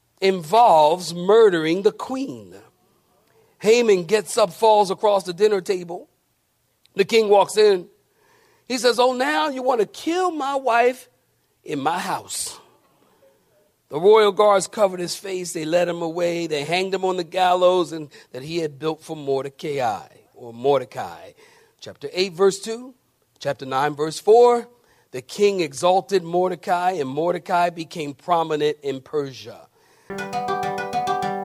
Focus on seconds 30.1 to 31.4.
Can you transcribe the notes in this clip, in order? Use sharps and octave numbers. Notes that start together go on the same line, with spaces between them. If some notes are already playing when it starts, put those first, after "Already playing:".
Already playing: G3 G4
B4
B3
G4
G3
B4
B3
G4
G3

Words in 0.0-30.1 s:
involves murdering the queen. Haman gets up, falls across the dinner table. The king walks in. He says, Oh, now you want to kill my wife in my house. The royal guards covered his face. They led him away. They hanged him on the gallows and that he had built for Mordecai or Mordecai. Chapter 8, verse 2. Chapter 9, verse 4 the king exalted Mordecai, and Mordecai became prominent in Persia.